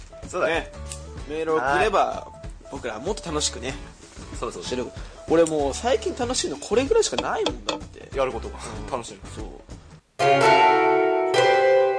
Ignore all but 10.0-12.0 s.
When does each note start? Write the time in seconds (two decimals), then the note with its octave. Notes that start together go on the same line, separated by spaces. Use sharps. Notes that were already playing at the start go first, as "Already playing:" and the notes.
10.19 C#3 C#4 F4 G4
10.41 E4 F#4 A4 A#4
11.34 G4 B4 C5